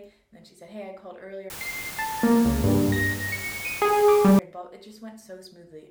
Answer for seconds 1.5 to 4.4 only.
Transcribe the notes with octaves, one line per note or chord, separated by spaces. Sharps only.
C7
A5
A#3
C#2
G2
A#6
C#7
D#7
G#4
D6
G3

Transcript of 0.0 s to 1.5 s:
And then she said, hey, I called earlier.